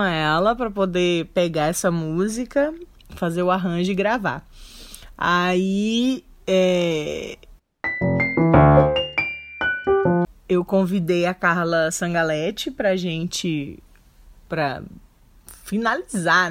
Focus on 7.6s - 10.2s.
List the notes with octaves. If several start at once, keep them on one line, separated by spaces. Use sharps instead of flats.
B6
F1
C7
E3
D2
C5
F7
D7
F#6
G4
F3